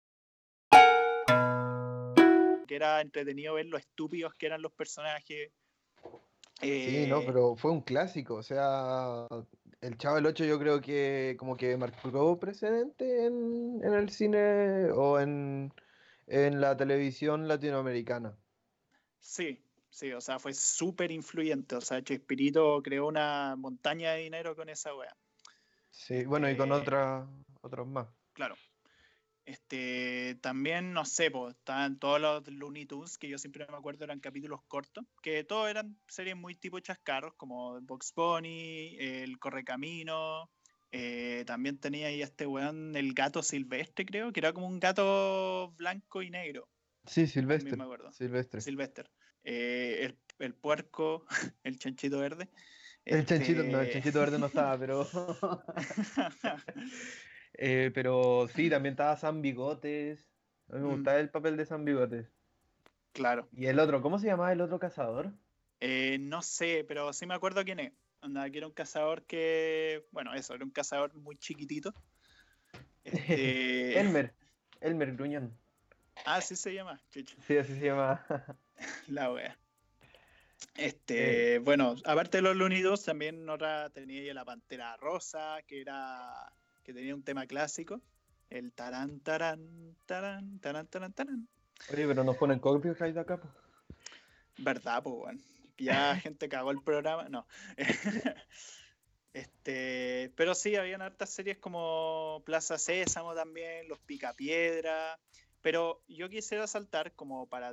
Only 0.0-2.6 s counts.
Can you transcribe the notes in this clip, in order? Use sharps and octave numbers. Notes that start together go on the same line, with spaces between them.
A#4 F#5 G#5
B2
E4 F#4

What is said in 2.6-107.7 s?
que era entretenido ver lo estúpidos que eran los personajes. Sí, no, eh, pero fue un clásico, o sea, el Chavo del 8 yo creo que como que marcó precedente en, el cine o en, la televisión latinoamericana. Sí, sí, o sea, fue súper influyente, o sea, Chespirito creó una montaña de dinero con esa wea. Sí, bueno, y con eh, otra, otros más. Claro, este, también, no sé, pues, estaban todos los Looney Tunes, que yo siempre me acuerdo eran capítulos cortos, que todos eran series muy tipo chascarros, como Box Bunny, El Correcamino. Eh, también tenía ahí este weón, el gato silvestre, creo, que era como un gato blanco y negro. Sí, silvestre. Me acuerdo. Silvestre. Silvestre. Eh, el, puerco, el chanchito verde. El chanchito, no, el este chanchito verde no estaba, pero. Eh, pero sí, también estaba San Bigotes. A mí me mm. gustaba el papel de San Bigotes. Claro. ¿Y el otro? ¿Cómo se llamaba el otro cazador? Eh, no sé, pero sí me acuerdo quién es. Anda, que era un cazador que. Bueno, eso, era un cazador muy chiquitito. Este... Elmer. Elmer Gruñón. Ah, sí se llama, chucho. Sí, así se llama. La wea. Este, eh. bueno, aparte de los Lunidos, también otra tenía la Pantera Rosa, que era que tenía un tema clásico. El tarán, tarán, tarán, tarán, tarán, tarán. Oye, pero nos ponen copyright acá, pues. Verdad, pues, bueno. Ya gente cagó el programa. No. este, pero sí, habían hartas series como Plaza Sésamo también, Los Picapiedra. Pero yo quisiera saltar, como para